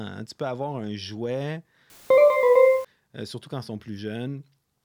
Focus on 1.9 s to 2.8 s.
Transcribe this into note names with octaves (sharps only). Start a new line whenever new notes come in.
C5
D5
C5
B4
C5